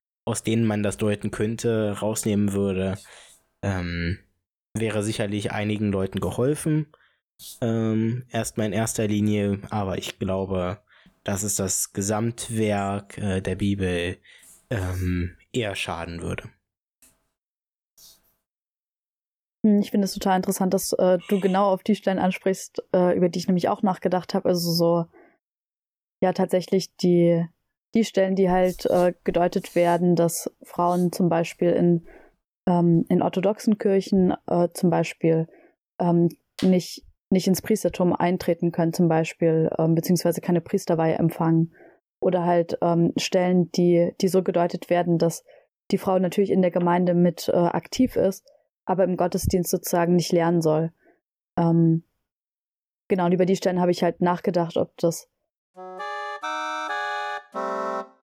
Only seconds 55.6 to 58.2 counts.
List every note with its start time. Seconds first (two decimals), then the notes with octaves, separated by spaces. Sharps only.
55.76 F#3
55.99 G#4 D5
56.43 D#4 F#5 D6 E6
56.89 G#4 D5 F#5 G#5
57.54 G3 A3 C4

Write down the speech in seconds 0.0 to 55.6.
aus denen man das deuten könnte, rausnehmen würde, ähm, wäre sicherlich einigen Leuten geholfen. Ähm, erstmal in erster Linie, aber ich glaube, dass es das Gesamtwerk äh, der Bibel ähm, eher schaden würde. Hm, Ich finde es total interessant, dass äh, du genau auf die Stellen ansprichst, äh, über die ich nämlich auch nachgedacht habe. Also so, ja, tatsächlich die, die Stellen, die halt äh, gedeutet werden, dass Frauen zum Beispiel in, ähm, in orthodoxen Kirchen äh, zum Beispiel ähm, nicht, nicht ins Priestertum eintreten können, zum Beispiel, ähm, beziehungsweise keine Priesterweihe empfangen. Oder halt ähm, Stellen, die, die so gedeutet werden, dass die Frau natürlich in der Gemeinde mit äh, aktiv ist, aber im Gottesdienst sozusagen nicht lernen soll. Ähm, genau, und über die Stellen habe ich halt nachgedacht, ob das